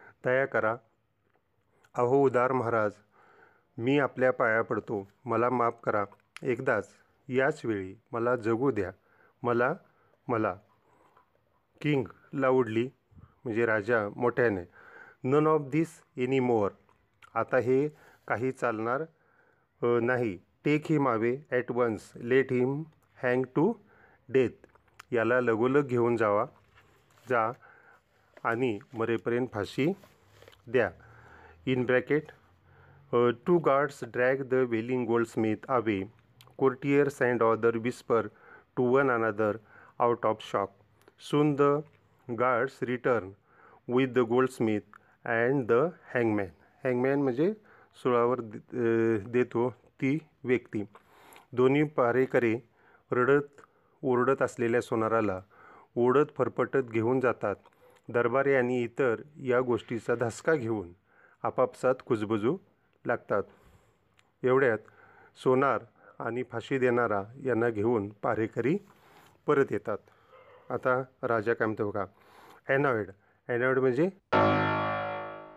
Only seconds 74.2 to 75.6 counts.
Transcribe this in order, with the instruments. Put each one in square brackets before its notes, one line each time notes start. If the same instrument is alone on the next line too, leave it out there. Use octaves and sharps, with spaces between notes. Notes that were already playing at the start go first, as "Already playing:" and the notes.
[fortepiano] G#1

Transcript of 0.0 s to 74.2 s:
दया करा. अहो उदार महाराज मी आपल्या पाया पडतो मला माफ करा एकदाच. याचवेळी मला जगू द्या. मला मला. किंग लाऊडली म्हणजे राजा मोठ्याने. None of this any more आता हे काही चालणार नाही. Take him away at once let him hang to death याला लगोलग घेऊन जावा. जा आणि मरेपर्यंत फाशी द्या. In bracket two guards drag the wailing goldsmith away courtiers and other whisper to one another out of shock. Soon the guards return with the goldsmith and the hangman. हँगमॅन म्हणजे सुळावर देतो ती व्यक्ती दोन्ही पारेकरे रडत ओरडत असलेल्या सोनाराला ओढत फरफटत घेऊन जातात दरबारी आणि इतर या गोष्टीचा धसका घेऊन आपापसात कुजबुजू लागतात एवढ्यात सोनार आणि फाशी देणारा यांना घेऊन पारेकरी परत येतात. आता राजा काय म्हणतो बघा ॲनॉइड. ॲनॉइड म्हणजे